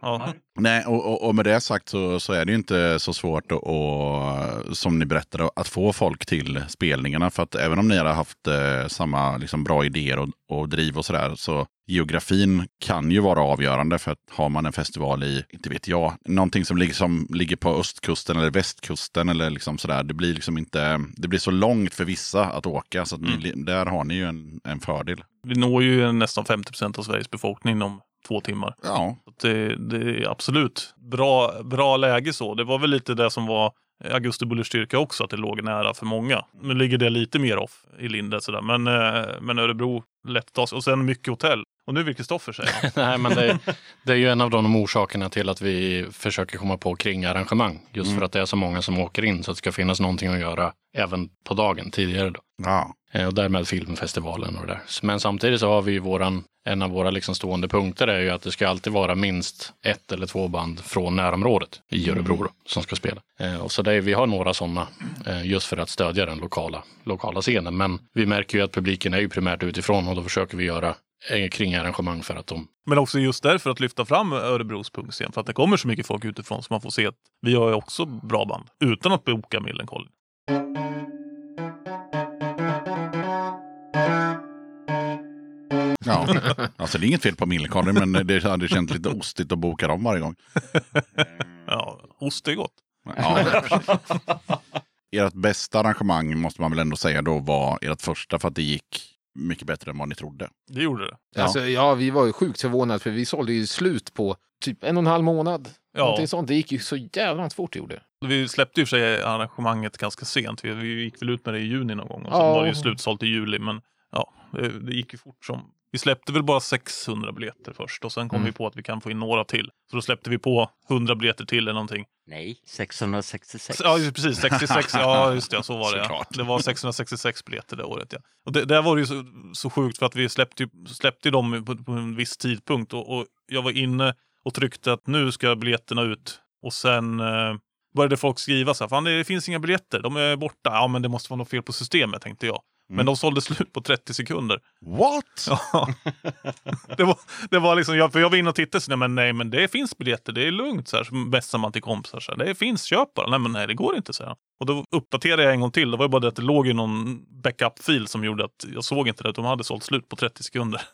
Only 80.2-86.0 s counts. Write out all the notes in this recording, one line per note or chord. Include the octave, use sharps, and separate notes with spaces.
C#3
D3
E3
F#3
D3
D3
E3
D3
F#3
E3
E3
F#3
D3
E3
D3
C#3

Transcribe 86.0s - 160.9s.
ja. Alltså det är inget fel på Millencolin, men det hade känts lite ostigt att boka dem varje gång. Ja, ost är gott. Ja, ert bästa arrangemang måste man väl ändå säga då var ert första för att det gick mycket bättre än vad ni trodde. Det gjorde det. Ja. Alltså, ja, vi var ju sjukt förvånade för vi sålde ju slut på typ en och en halv månad. Ja. Sånt. Det gick ju så jävla fort det gjorde. Vi släppte ju för sig arrangemanget ganska sent. Vi, vi gick väl ut med det i juni någon gång. Och sen Ja. var det ju slutsålt i juli. Men ja, det, det gick ju fort som... Vi släppte väl bara 600 biljetter först och sen kom Mm. vi på att vi kan få in några till. Så då släppte vi på 100 biljetter till eller någonting. Nej, 666. Ja, precis. 66. Ja, just det. Så var det. Ja. Det var 666 biljetter det året. Ja. Och det, där var det ju så, så sjukt för att vi släppte, släppte dem på, på en viss tidpunkt. Och, och jag var inne och tryckte att nu ska biljetterna ut. Och sen eh, började folk skriva så här, fan det finns inga biljetter, de är borta. Ja, men det måste vara något fel på systemet, tänkte jag. Men de sålde slut på 30 sekunder. What? Ja. det, var, det var liksom, jag, för jag var inne och tittade, så, nej, men, nej men det finns biljetter, det är lugnt. Så här, så mässar man till kompisar. Så här, det finns, köp bara. Nej men nej, det går inte, så här. Och då uppdaterade jag en gång till. Det var ju bara det att det låg ju någon backup-fil som gjorde att jag såg inte det. De hade sålt slut på 30 sekunder.